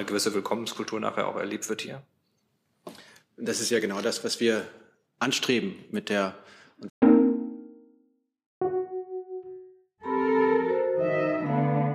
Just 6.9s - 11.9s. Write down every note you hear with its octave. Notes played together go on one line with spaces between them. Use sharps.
A#3 C4 D4 D#4 A#4
F#4
C4 G4 A4 A#4 B5
F#4 C5
D#3 D#5 E5
D3 A3 B3 D4 F5